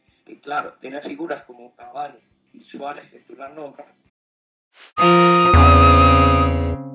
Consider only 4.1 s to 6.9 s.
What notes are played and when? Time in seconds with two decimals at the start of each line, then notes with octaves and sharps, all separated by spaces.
4.98 F3 A#4 D#6
5.54 E2 C#3 C4